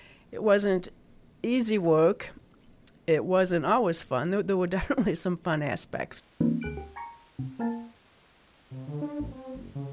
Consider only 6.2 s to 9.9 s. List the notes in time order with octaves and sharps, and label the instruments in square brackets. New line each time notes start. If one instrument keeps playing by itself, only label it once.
[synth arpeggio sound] E3 F3 A#3 C4 D4
D2 G#4 F#6 D7
G4
G#5 A#5 C#6
C3
A#3 A#4 F5 G#5 A5
[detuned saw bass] C3
D3
D4
A1
C4
F#1
C#3